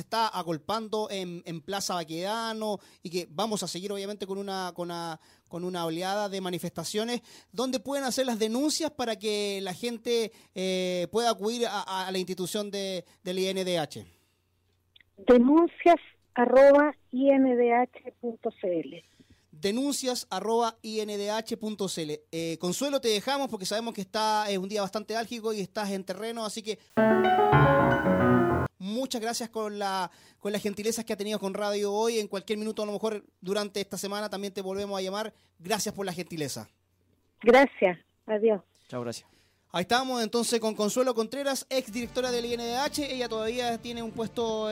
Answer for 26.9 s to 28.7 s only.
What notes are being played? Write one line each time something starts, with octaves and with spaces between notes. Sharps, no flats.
A3
F#4
F#5
G#4
D2
C#4
B1
F#6
F#2
B2
F4
F1